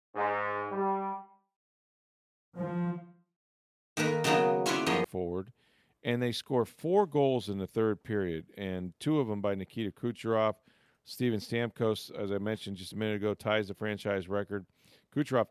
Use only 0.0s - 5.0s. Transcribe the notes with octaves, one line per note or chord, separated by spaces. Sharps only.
G#2
G3
F3
D#3 A#3 A#4 B4
C#3 F#3 A#3 B3 D#4 F#4
C#4 E4 F4 B4 C#5 D5
F#2 F3 B3 G#4 D#5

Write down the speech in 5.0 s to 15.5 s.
forward. And they score four goals in the third period, and two of them by Nikita Kucherov Steven Stamkos, as I mentioned just a minute ago, ties the franchise record. Kucherov